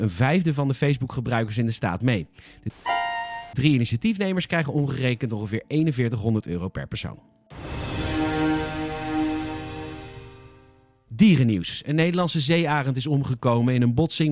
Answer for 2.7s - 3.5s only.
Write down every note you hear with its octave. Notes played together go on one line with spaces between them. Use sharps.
F5 G5 A#5 B5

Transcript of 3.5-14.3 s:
drie initiatiefnemers krijgen omgerekend ongeveer 4100 euro per persoon. Dierennieuws. Een Nederlandse zeearend is omgekomen in een botsing